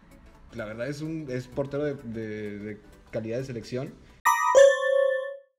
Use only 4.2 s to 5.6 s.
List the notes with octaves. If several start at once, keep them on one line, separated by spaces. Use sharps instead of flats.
A#5 B5 D6 D#6 A#6
C5 C#5 A6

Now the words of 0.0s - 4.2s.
La verdad es un es portero de, de calidad de selección.